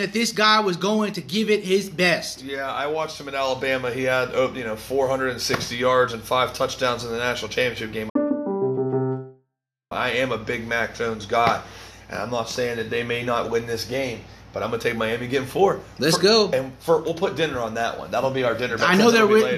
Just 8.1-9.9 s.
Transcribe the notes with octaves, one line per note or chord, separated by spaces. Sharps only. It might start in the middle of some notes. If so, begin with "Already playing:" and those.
D4
D4
G3
C3
C3
C3